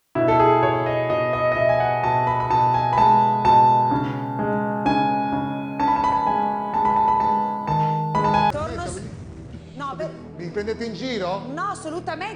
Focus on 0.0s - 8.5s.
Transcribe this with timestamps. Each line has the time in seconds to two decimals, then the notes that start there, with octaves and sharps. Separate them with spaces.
0.15 B2 E4
0.28 A4
0.40 G#4
0.62 B2 C#5
0.86 D#5
1.10 B2 D#5
1.33 D#5
1.52 D#5
1.56 B2 E5
1.69 G#5
1.80 F#5
2.03 B2 A5
2.27 B5
2.40 B5
2.51 B2 A5
2.74 G#5
2.93 B5
2.98 G#3 A5
3.45 B2 A5
3.91 C#3
4.39 G#3
4.86 C#3 G#5
5.32 C#3
5.80 C#4 A5
5.88 B5
5.96 A5
6.04 B5
6.12 A5
6.27 G#3 G#5
6.73 G#3 A5
6.85 B5
6.96 A5
7.08 B5
7.20 G#3 A5
7.67 D#3 A5
8.15 G#3 B5
8.24 A5
8.34 G#5